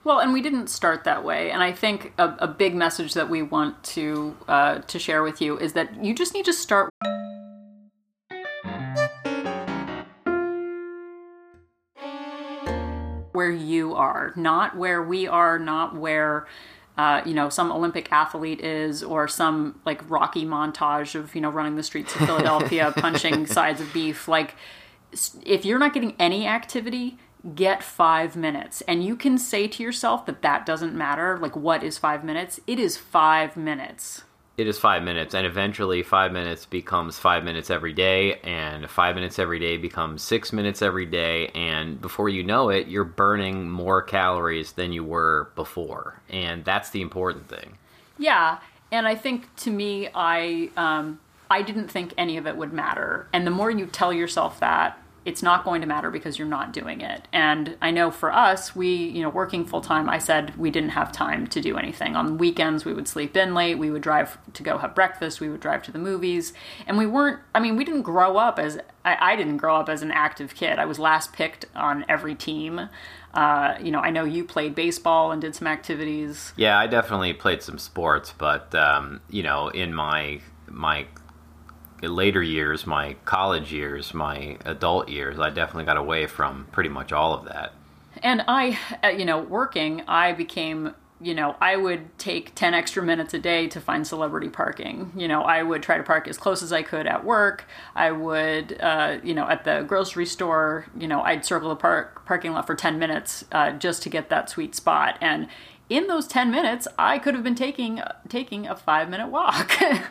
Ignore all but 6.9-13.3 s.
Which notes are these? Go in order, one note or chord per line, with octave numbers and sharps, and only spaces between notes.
G#3 D5
F#4
D5
F#2 G#3 F4
C3
D5
C#4 D4 A#4 C5
G2 F#3 G#4 C#5 G5
C#2 E3 G3 C#4 C#5 A#5
A#1 D#4 F#4
F4
C#4 D4
D#2 F3 A#3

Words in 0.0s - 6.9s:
Well, and we didn't start that way, and I think a, a big message that we want to uh, to share with you is that you just need to start